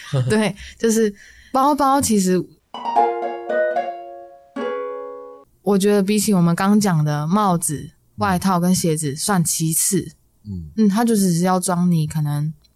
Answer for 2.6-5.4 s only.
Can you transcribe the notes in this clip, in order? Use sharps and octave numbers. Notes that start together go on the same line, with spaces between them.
B5
A#5
F4 A#4 F5 G#5
C#5 F5
B4 D#5
D#5
C#5 F5
C#4 G#4 B4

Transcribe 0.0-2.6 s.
对，就是包包，其实